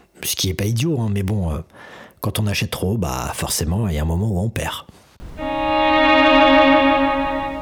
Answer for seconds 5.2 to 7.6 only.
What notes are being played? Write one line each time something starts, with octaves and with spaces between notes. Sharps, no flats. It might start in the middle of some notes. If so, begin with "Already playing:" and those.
C#4 D#4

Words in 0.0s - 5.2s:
Ce qui est pas idiot, hein, mais bon, euh, quand on achète trop, bah forcément, il y a un moment où on perd.